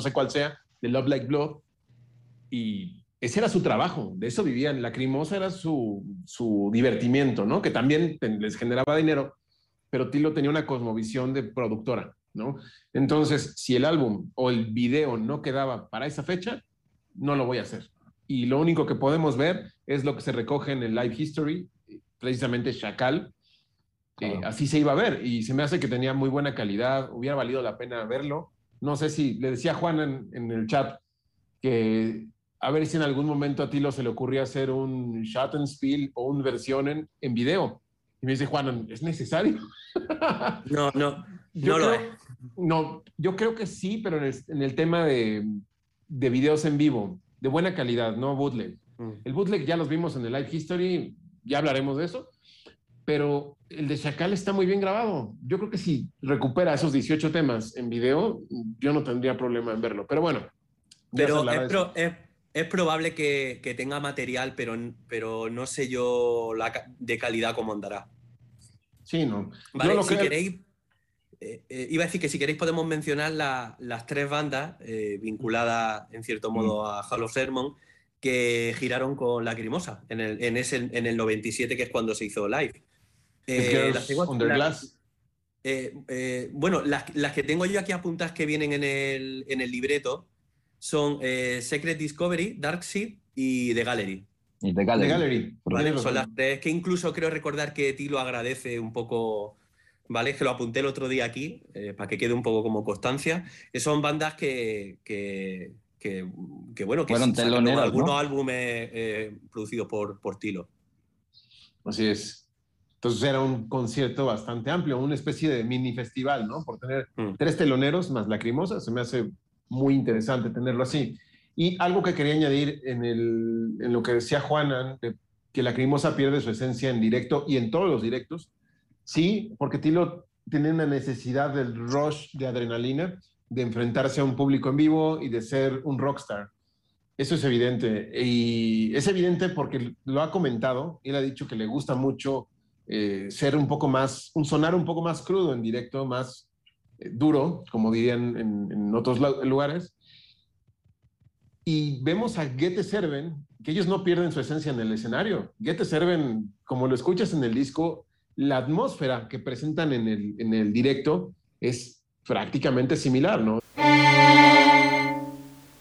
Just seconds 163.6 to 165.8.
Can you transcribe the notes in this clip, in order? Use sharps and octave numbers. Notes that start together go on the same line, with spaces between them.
C#3 D4 C7